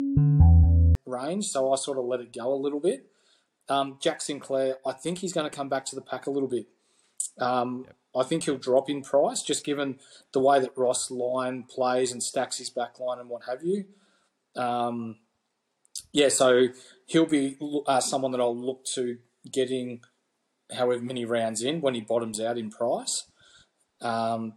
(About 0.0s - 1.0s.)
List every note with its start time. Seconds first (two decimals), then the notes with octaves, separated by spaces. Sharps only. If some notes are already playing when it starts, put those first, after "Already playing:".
Already playing: C#4
0.17 D3
0.39 E2
0.63 E2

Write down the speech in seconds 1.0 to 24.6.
range, so I sort of let it go a little bit. Um, Jack Sinclair, I think he's going to come back to the pack a little bit. Um, Yep. I think he'll drop in price just given the way that Ross Lyon plays and stacks his back line and what have you. Um, yeah, so he'll be uh, someone that I'll look to getting however many rounds in when he bottoms out in price. Um,